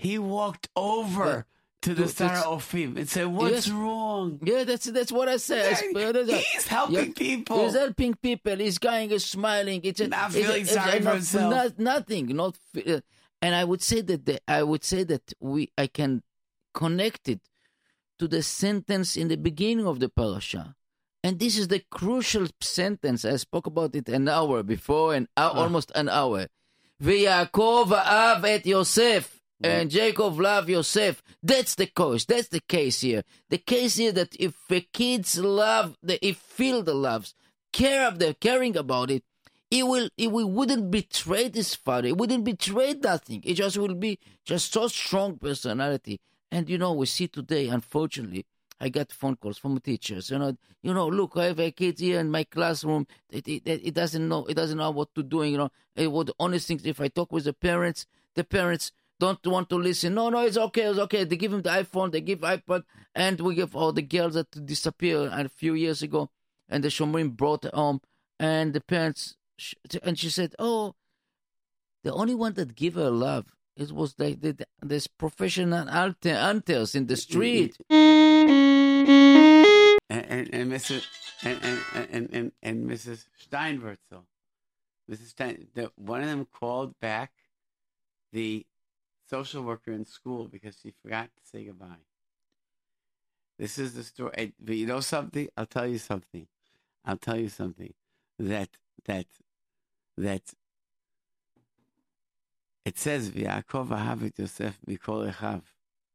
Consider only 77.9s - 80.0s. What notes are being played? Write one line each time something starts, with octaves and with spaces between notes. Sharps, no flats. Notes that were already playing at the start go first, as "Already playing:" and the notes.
Already playing: D#4
C#4
C#4
D#4
G#4